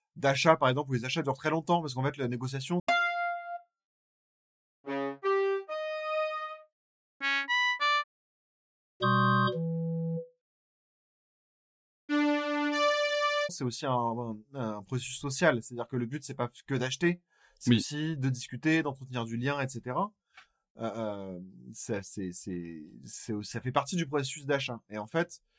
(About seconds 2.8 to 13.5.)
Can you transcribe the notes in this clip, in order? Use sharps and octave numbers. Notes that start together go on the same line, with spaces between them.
F5
C#3
G4
D#5
C#4
B5
D5
B2 G3 C6 C#6 D#6 G6
E3
D4
D5